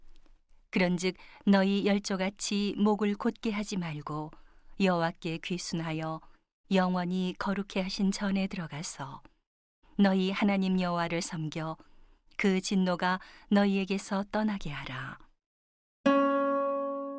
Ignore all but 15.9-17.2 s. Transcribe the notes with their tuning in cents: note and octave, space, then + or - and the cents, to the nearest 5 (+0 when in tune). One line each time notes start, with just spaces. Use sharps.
C#4 +5